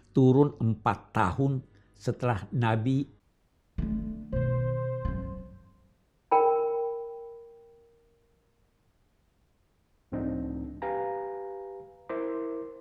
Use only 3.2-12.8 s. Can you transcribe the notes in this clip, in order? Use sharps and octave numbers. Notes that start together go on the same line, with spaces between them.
D3 A3
B2 D#3 C5
F#2 C#3
A#4 G5 B5
C#2 A2 F3 C4 D4 D#4
G4 B4 F5 G#5 A#5
E4 A#4 C5 C6 D6